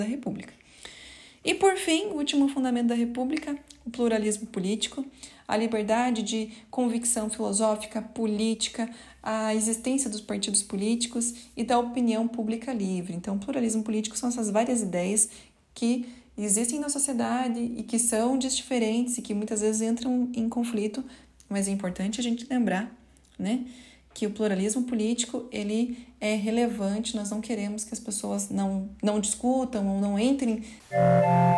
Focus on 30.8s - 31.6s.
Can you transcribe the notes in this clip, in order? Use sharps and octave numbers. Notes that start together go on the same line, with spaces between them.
C3 F3 D5 F5
C3 F3 F5 A5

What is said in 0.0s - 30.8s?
da República. E por fim, o último fundamento da República, o pluralismo político, a liberdade de convicção filosófica, política, a existência dos partidos políticos e da opinião pública livre. Então, pluralismo político são essas várias ideias que existem na sociedade e que são diferentes e que muitas vezes entram em conflito, mas é importante a gente lembrar, né, que o pluralismo político ele é relevante, nós não queremos que as pessoas não, não discutam ou não entrem